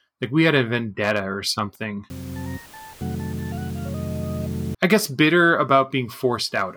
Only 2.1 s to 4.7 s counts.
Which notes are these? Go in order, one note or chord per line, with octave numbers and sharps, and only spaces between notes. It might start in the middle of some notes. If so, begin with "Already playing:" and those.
Already playing: F2 C3 F#3 C4
A5
A#5
A5
F2 C3 D#3 F#3 A3 F#5
A5
A5
F5
F#5
F5
C#5
D#5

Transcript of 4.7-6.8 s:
I guess bitter about being forced out.